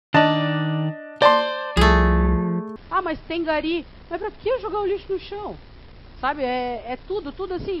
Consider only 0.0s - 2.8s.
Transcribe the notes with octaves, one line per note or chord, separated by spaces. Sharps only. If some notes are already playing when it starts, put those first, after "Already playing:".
D#3 D4 D5 D#5 A5
C5 D5 A5 C6
C2 F3 A3 G#4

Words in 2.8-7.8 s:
Ah, mas tem gari. Mas para que jogar o lixo no chão? Sabe, é, é, tudo, tudo assim.